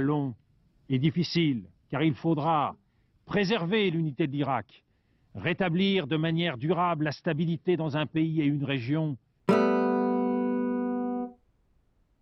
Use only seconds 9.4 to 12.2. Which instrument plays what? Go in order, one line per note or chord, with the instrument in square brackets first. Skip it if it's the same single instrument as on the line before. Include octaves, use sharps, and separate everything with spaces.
[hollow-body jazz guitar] G3 A3 B3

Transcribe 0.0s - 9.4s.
long et difficile, car il faudra préserver l'unité de l'Irak, rétablir de manière durable la stabilité dans un pays et une région